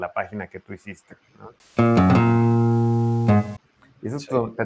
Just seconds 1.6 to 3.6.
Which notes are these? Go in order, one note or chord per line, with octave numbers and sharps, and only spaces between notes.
A#2
F#2
C3
A#2
G#2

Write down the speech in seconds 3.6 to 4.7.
Y eso te